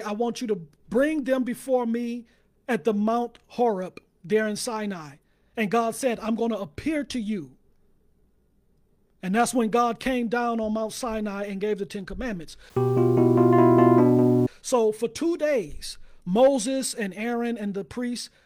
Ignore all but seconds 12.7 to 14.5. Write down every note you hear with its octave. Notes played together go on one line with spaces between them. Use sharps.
B2 G4
B2 F4
B2 E4
B2 F4
F4
B2 E4
B2 F4
B2 D4
B2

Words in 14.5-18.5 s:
So for two days, Moses and Aaron and the priests